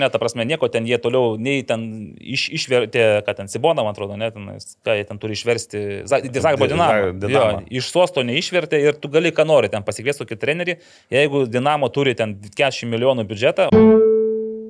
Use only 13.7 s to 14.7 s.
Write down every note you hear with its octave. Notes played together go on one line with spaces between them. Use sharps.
A3